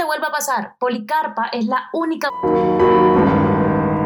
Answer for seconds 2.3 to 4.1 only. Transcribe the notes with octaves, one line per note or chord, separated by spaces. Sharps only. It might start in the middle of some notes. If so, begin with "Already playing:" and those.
Already playing: B5
D#2 D#3 F#3
D#2 D#3 F#3 B5
A1 G2 D#3 G#3